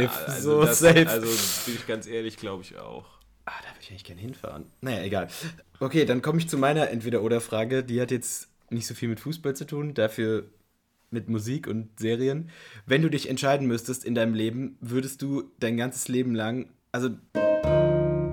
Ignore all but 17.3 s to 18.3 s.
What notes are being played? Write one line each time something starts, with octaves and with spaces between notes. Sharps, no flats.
D#4 C5
D2 F3 D#4